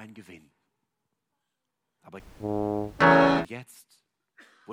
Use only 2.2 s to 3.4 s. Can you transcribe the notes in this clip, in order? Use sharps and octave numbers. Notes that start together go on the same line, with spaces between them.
G#2
E2 C#3 F#3 A3 C#4 A#4 C#5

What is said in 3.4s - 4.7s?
jetzt, wo